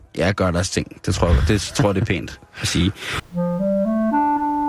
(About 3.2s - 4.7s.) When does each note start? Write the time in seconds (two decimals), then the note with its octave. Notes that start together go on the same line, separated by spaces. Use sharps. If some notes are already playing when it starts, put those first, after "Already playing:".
3.33 F3
3.59 G3
3.85 A3
4.12 D4
4.38 D4